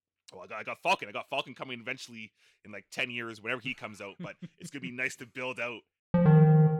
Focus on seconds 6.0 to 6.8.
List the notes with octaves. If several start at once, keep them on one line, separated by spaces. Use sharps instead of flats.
F3
D#3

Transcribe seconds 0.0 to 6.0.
well, I got, I got Falcon. I got Falcon coming eventually in like ten years, whenever he comes out. But it's gonna be nice to build out